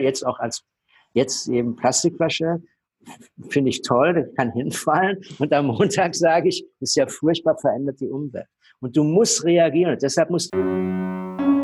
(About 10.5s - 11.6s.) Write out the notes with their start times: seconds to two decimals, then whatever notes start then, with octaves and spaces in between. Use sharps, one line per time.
10.53 F#2
11.39 C#4